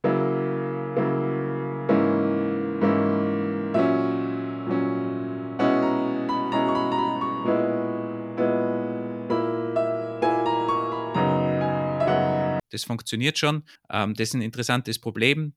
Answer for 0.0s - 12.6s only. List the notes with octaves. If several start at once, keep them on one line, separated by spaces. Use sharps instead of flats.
C#3 F#3 A#3 E4
C#3 F#3 A#3 E4
G#2 E3 A#3 C#4 E4
G#2 E3 A#3 C#4 E4
A#2 F#3 C#4 E5
A#2 F#3 C#4
B2 G#3 C#4 E4 F#5
A#5
B5
B2 G#3 C#4 E4 A#5
C#6
B5
A#5
B5
C#6
A#2 G#3 B3 E4
A#2 G#3 B3 E4
A#2 A#3 E4 B5
E5
A#2 A#3 E4 G#5
A#5
C#6
B5
F#2 C#3 F#3 B3 D#4 A#5
G#5
E5
F#2 C#3 F#3 B3 D#4 F#5